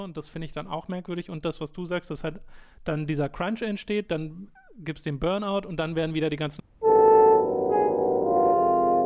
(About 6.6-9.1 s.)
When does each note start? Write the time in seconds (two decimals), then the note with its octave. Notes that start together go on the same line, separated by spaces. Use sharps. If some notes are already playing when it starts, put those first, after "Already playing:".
6.84 A1 G2 D#3 F#3 B3 A4
7.69 G#4
8.25 F4
8.54 F2 C3 D#3 G#3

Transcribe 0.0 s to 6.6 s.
Und das finde ich dann auch merkwürdig. Und das, was du sagst, dass halt dann dieser Crunch entsteht, dann gibt es den Burnout und dann werden wieder die ganzen